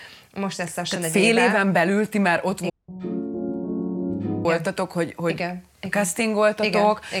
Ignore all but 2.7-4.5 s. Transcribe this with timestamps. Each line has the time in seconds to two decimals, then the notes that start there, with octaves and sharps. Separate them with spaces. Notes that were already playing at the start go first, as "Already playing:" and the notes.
2.88 F#3
3.03 A3 C#4 F4
3.18 F#3
3.34 A3 C#4 F4
3.48 F#3
3.63 A3 C#4 F4
3.79 F#3
3.94 A3 C#4 F4
4.09 G#2
4.24 F3 G#3 B3 D#4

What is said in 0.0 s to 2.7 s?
most lesz lassan egy Fél éve. éven belül ti már ott Igen.